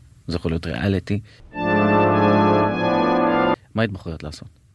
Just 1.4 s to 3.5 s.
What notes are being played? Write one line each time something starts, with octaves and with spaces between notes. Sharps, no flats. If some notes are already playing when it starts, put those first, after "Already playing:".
G#2 F3 A3 D4 A5
G#5
A2 F3 B3 D4 G#5
F5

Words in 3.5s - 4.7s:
מה היית בוחרת לעשות.